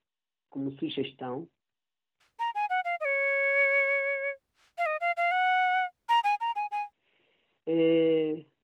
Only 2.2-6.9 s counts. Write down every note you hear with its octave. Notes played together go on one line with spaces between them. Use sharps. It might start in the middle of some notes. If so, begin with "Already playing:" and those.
A#5
G#5
F#5
F5
D#5
C#5
F5
D#5
F5
F5
F#5
A#5
G#5
A#5
G#5
G#5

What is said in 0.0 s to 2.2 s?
como sugestão.